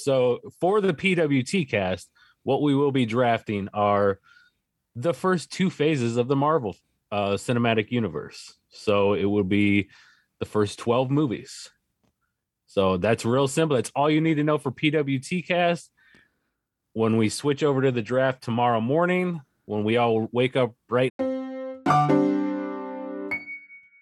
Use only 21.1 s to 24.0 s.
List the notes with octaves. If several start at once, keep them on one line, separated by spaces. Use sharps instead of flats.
C4
D3 F#5 D6
G3 C4 D4
C#7